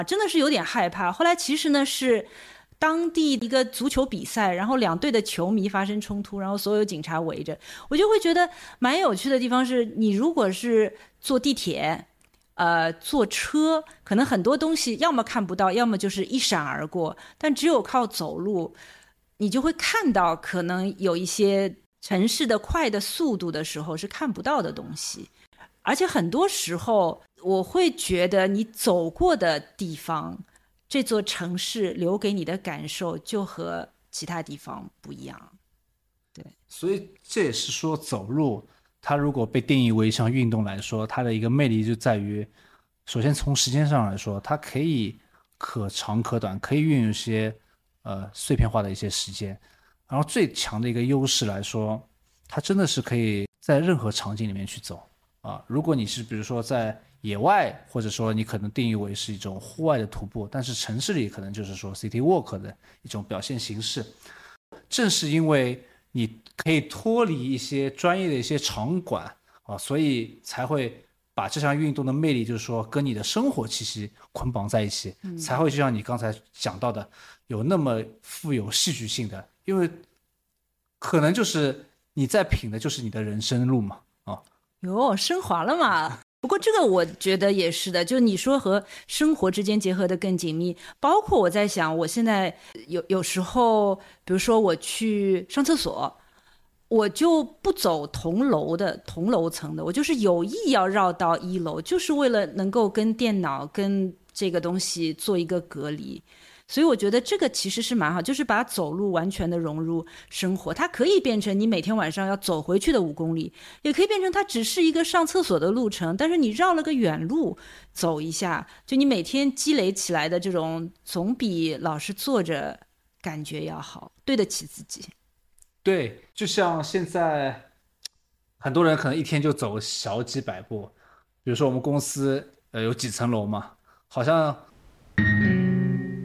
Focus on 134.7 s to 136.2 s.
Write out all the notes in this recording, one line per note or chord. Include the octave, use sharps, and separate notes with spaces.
G#2 A#6
C3 F#3